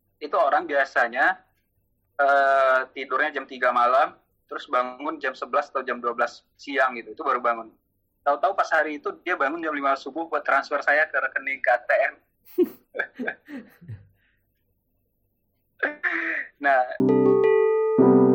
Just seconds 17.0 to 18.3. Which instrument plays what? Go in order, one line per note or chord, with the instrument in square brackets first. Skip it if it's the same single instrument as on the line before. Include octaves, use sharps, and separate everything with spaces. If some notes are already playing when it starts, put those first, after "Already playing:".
Already playing: [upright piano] C3 G3 D4
[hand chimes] A4
G4
A4
[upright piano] C3 G3 B3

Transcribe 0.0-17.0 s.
Itu orang biasanya eh, tidurnya jam 3 malam, terus bangun jam 11 atau jam 12 siang gitu, itu baru bangun. Tahu-tahu pas hari itu dia bangun jam 5 subuh buat transfer saya ke rekening KTM. nah,